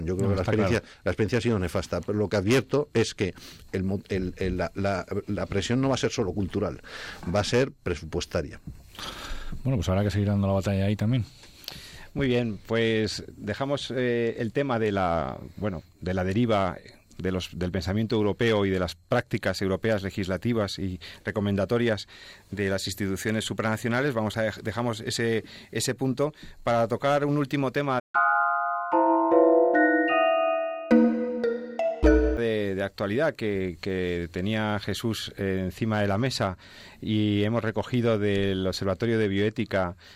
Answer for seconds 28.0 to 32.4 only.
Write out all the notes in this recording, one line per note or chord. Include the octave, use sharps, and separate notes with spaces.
F5 G#5 C6 D#6 F6 F#6
E4 C5 E5 A5 A#5 C6
E4 F4 B4 C#5 E5 F5
D#4 F5 F#6 A#6
E5 F#5 D#6 D#7 F7
A#3 D#4 B4
A#4
E5
A#1 D#4 A4 D5 F#6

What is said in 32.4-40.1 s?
de, de actualidad que, que, tenía Jesús encima de la mesa y hemos recogido del Observatorio de Bioética